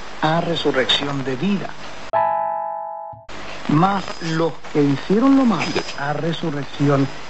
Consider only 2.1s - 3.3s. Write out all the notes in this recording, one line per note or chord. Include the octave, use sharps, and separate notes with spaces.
E5 G#5 A5 B5